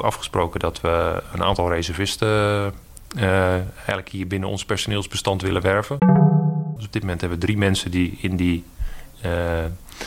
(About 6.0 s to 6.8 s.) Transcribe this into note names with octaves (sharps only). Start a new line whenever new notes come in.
F#3
D3
D#3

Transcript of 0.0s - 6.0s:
afgesproken dat we een aantal reservisten uh, eigenlijk hier binnen ons personeelsbestand willen werven.